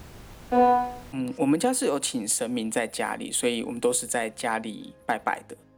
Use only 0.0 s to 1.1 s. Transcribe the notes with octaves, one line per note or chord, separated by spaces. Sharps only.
B3